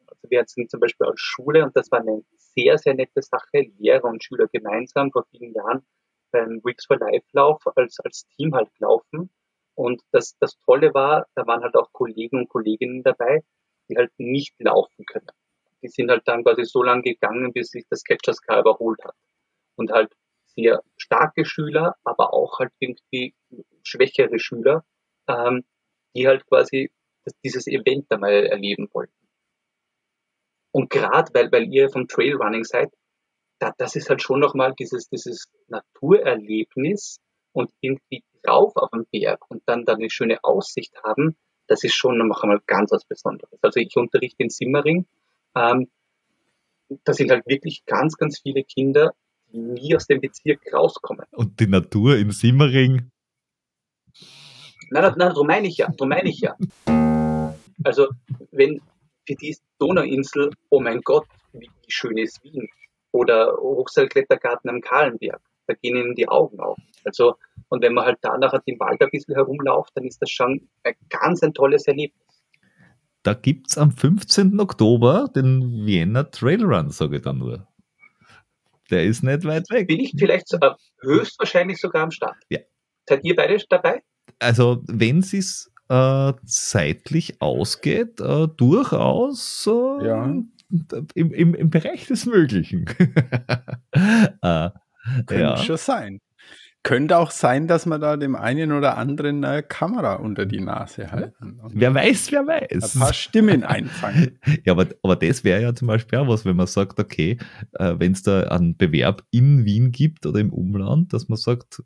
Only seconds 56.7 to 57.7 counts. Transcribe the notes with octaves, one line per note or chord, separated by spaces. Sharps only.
D#2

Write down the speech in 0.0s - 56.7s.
Also wir sind zum Beispiel als Schule und das war eine sehr, sehr nette Sache, Lehrer und Schüler gemeinsam vor vielen Jahren beim Weeks for Life Lauf als, als Team halt gelaufen. Und das, das Tolle war, da waren halt auch Kollegen und Kolleginnen dabei, die halt nicht laufen können. Die sind halt dann quasi so lange gegangen, bis sich das Catchers Car überholt hat. Und halt sehr starke Schüler, aber auch halt irgendwie schwächere Schüler, ähm, die halt quasi dieses Event einmal erleben wollten. Und gerade weil, weil ihr vom Trailrunning seid, da, das ist halt schon nochmal dieses, dieses Naturerlebnis und irgendwie rauf auf den Berg und dann da eine schöne Aussicht haben, das ist schon noch einmal ganz was Besonderes. Also ich unterrichte in Simmering, ähm, da sind halt wirklich ganz, ganz viele Kinder, die nie aus dem Bezirk rauskommen. Und die Natur in Simmering? Nein, nein, darum meine ich ja, darum meine ich ja.